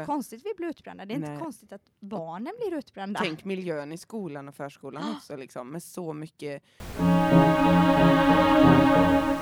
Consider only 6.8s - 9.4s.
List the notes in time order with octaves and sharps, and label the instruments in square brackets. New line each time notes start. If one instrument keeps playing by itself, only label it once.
[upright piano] F2 [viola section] C#4 D#4
[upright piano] C#3 E3
F2
C#3 E3
F#1
E2 C3
F#1